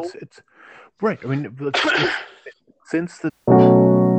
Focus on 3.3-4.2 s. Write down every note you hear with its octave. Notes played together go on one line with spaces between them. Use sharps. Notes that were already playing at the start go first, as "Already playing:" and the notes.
B2 F#3 A3 C#4 F#4